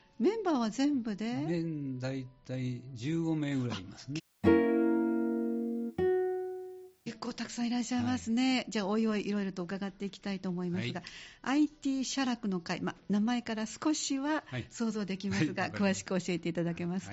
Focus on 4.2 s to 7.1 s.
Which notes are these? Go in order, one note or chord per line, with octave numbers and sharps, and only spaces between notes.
A#3 C#4 E4 A#4
F#4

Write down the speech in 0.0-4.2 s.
メンバーは全部で？年大体15名ぐらいいますね。